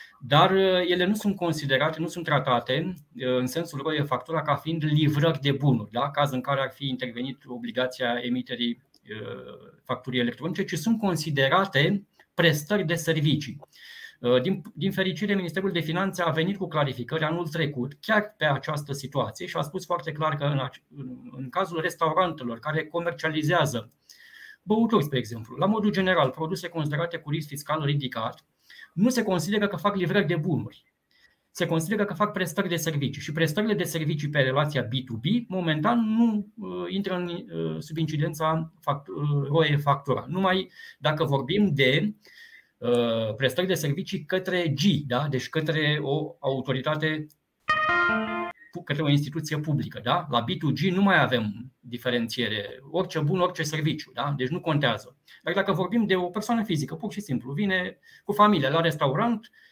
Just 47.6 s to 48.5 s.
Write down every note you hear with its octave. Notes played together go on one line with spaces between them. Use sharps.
D#5
F4
A3
F4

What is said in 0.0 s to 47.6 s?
dar uh, ele nu sunt considerate, nu sunt tratate uh, în sensul de factura ca fiind livrări de bunuri, da? caz în care ar fi intervenit obligația emiterii uh, facturii electronice, ci sunt considerate prestări de servicii. Din, din fericire, Ministerul de Finanțe a venit cu clarificări anul trecut chiar pe această situație și a spus foarte clar că în, în cazul restaurantelor care comercializează băuturi, spre exemplu, la modul general, produse considerate cu risc fiscal ridicat, nu se consideră că fac livrări de bunuri. Se consideră că fac prestări de servicii și prestările de servicii pe relația B2B momentan nu uh, intră în, uh, sub incidența fact, uh, ROE factura. Numai dacă vorbim de uh, prestări de servicii către G, da? deci către o autoritate